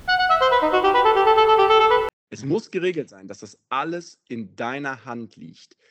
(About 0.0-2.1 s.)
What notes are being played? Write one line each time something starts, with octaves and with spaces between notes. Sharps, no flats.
F#5
F#5
E5
C5
B4
D#4
F#4
G4
B4
A4
G4
A4
A4
A4
G4
A4
A4
B4